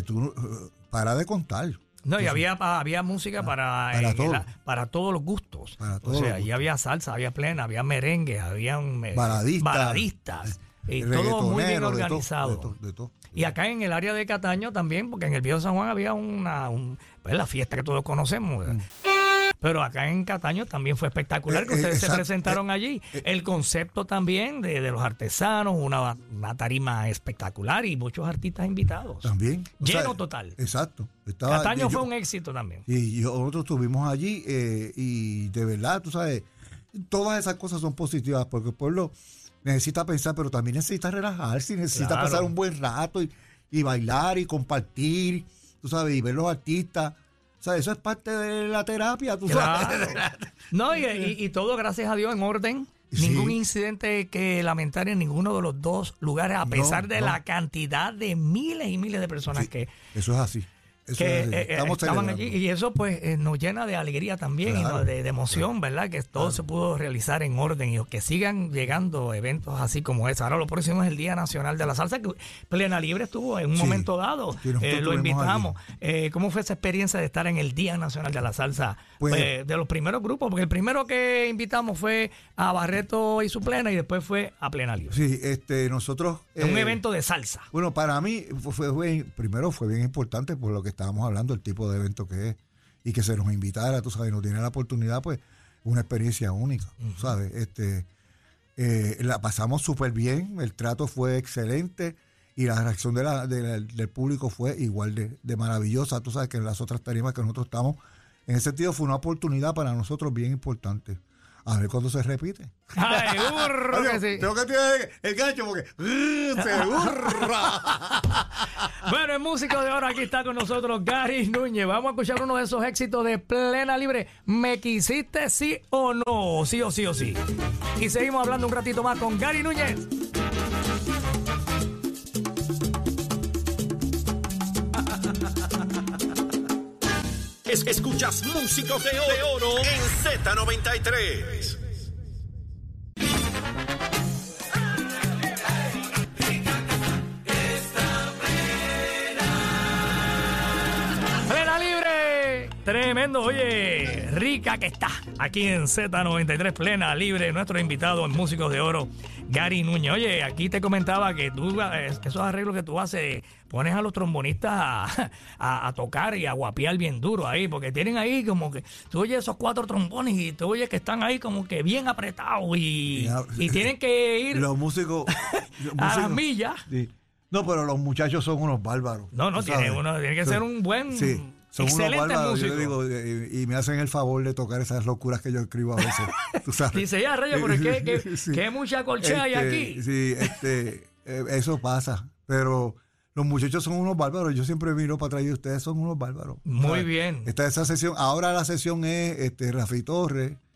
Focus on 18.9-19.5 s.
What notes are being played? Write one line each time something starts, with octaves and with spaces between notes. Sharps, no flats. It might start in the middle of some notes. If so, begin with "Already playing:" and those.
G4